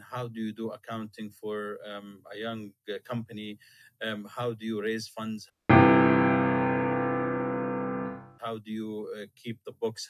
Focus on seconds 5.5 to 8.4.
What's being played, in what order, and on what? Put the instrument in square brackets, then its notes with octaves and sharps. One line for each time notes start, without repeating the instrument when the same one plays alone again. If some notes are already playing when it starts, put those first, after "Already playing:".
[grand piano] G1 C3 E3 G5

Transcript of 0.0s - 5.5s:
How do you do accounting for um, a young uh, company? Um, how do you raise funds?